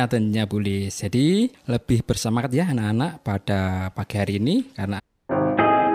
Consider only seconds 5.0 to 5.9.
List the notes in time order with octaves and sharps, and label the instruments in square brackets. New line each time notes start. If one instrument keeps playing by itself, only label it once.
[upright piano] G#1 C3
[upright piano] A2 [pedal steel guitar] C4 G#4 D#5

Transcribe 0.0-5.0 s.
tentunya boleh. Jadi lebih bersemangat ya anak-anak pada pagi hari ini karena